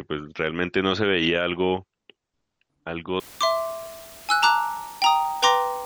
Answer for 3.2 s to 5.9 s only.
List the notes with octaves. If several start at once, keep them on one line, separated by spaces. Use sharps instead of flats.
E5 C6 D6
G#5 E6 F#6
A5 A#5 D6 F#6
G5 A#5 D#6
B4 G5 A#5 C6 D6 A#6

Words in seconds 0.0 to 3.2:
pues realmente no se veía algo, algo